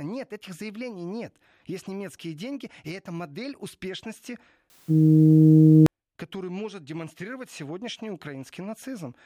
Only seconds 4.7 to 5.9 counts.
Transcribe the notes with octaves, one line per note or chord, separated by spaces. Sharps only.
D#3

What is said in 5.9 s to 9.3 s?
которую может демонстрировать сегодняшний украинский нацизм.